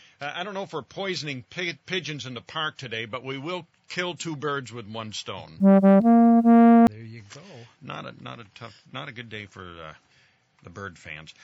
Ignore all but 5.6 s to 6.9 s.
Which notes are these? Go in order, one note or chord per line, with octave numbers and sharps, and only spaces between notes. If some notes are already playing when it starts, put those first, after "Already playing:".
G3
G3
A#3
A#3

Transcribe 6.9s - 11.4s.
There you go. Not a not a tough, not a good day for uh, the bird fans.